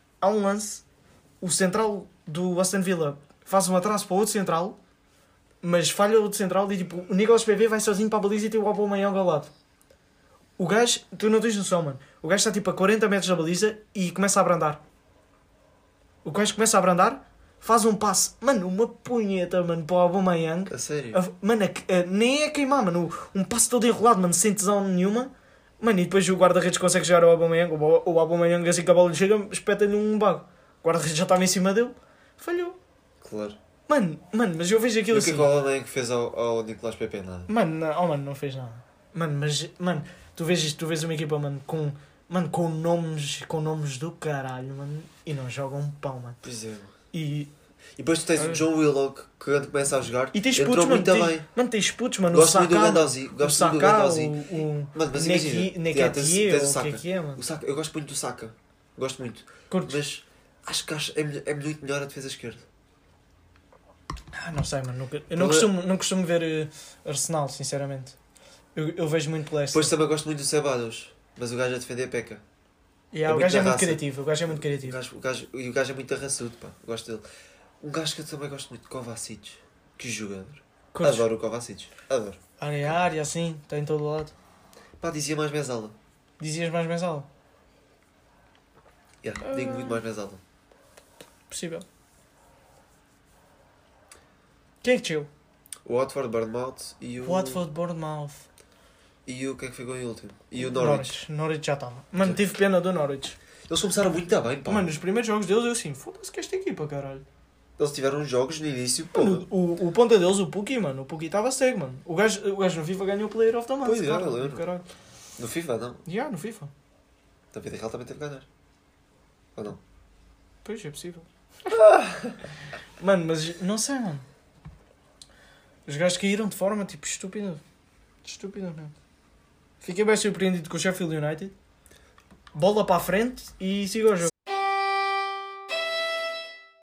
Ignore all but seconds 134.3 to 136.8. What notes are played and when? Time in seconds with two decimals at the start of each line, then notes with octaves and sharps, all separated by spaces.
134.47 G4
135.69 E5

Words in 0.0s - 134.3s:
Há um lance. O central do Aston Villa faz um atraso para o outro central. Mas falha o outro central e tipo, o Nicolas PV vai sozinho para a baliza e tem o Aubameyang ao lado. O gajo, tu não tens noção, mano. O gajo está tipo a 40 metros da baliza e começa a abrandar. O gajo começa a abrandar, faz um passe, mano, uma punheta, mano, para o Aubameyang. A sério? A- Mano, a- a- nem é queimar, mano. Um passo todo enrolado, mano, sem tesão nenhuma. Mano, e depois o guarda-redes consegue chegar ao Aubameyang. O, Aubameyang, assim que a bola lhe chega, espeta-lhe um bago. O guarda-redes já estava em cima dele. Falhou. Claro. Mano, mano, mas eu vejo E aquilo o que é assim. que o que fez ao, ao Nicolás Pepe? Nada. Mano, não, oh, mano, não fez nada. Mano, mas, mano, tu vês isto, tu vês uma equipa, mano, com, mano, com nomes, com nomes do caralho, mano, e não jogam um pão, mano. Pois é. E, E depois tu tens o John Willock que quando começa a jogar e tens entrou putos, mano, muito tens, bem. mano, tens putos, mano, Gosto o muito do o Gosto muito do Gandozi. o, o Mano, mas imagina. yeah, tens- tens o o que é que é, mano. O Saka, eu gosto muito do Saka. Gosto muito. Curtes? Mas acho que acho, é, é muito melhor a defesa esquerda. Ah, não sei, mano. Nunca, eu não costumo, não costumo ver eh, Arsenal, sinceramente. Eu, eu vejo muito Leicester. Depois também gosto muito do Ceballos. Mas o gajo a defender peca. Yeah, é o muito gajo é da muito raça. criativo. O gajo é muito O criativo. gajo, o gajo, e o gajo é muito arraçudo, pá. Gosto dele. Um gajo que eu também gosto muito, Kovacic. Que jogador. Curtes? Adoro o Kovacic. Adoro. Área a área, assim, está em todo lado. Pá, dizia mais mesala. Dizias mais mensal? Yeah, digo muito mais mesala. Possível. Quem é que desceu? O Watford, Bournemouth e o... Watford, Bournemouth. E o quem é que ficou em último? E o Norwich. Norwich já estava. Mano, tive pena do Norwich. Eles começaram muito bem, pá. Mano, nos primeiros jogos deles eu assim, foda-se que esta equipa, caralho. Eles tiveram jogos no início, pô. Mano, o, o ponta deles, o Puki, mano, o Puki estava cego, mano. O gajo, o gajo no FIFA ganhou o Player of the Month. Pois é, cara, eu caralho. No FIFA, não. Já, no FIFA. Na vida real também teve que ganhar. Ou não? Pois, é possível. mano, mas não sei, mano. Os gajos caíram de forma, tipo, estúpida. Estúpida, mesmo. Fiquei bem surpreendido com o Sheffield United. Bola para a frente e siga o jogo.